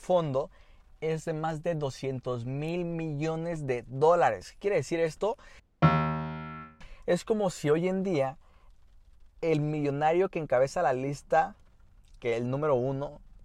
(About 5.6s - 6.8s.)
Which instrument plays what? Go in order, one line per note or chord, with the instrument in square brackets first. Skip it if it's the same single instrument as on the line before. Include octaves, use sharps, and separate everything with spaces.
[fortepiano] D#2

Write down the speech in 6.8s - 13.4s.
Es como si hoy en día el millonario que encabeza la lista que el número uno,